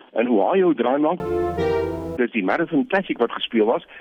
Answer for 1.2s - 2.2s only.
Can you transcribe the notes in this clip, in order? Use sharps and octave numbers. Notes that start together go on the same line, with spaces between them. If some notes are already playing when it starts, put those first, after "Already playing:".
Already playing: E2 D3 F3 F4 A4
F2 E3 G4 A#4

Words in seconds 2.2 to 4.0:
Dis die Marathon Classic wat gespeel was.